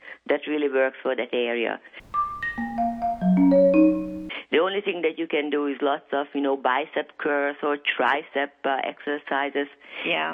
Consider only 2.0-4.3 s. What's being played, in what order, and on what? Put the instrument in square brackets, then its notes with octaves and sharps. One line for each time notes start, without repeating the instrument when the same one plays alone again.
[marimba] D6
A#6
A#3
F5
F5
F#3
C#4
C#5
D#4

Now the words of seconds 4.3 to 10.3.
The only thing that you can do is lots of, you know, bicep curls or tricep uh, exercises. Yeah.